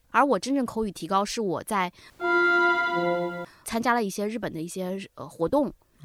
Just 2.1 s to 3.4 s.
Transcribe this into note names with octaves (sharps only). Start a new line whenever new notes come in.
F4 F5 B5
F3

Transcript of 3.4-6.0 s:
参加了一些日本的一些呃活动，